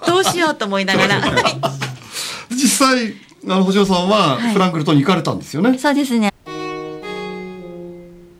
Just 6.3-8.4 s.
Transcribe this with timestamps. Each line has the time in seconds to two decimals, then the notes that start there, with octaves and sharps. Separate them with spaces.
6.47 D#3 F#4
7.02 F#3 G#4
7.58 F3